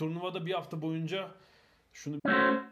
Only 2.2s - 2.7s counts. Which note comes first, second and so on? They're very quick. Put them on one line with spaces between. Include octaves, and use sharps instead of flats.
C#4 A3 F#4 C5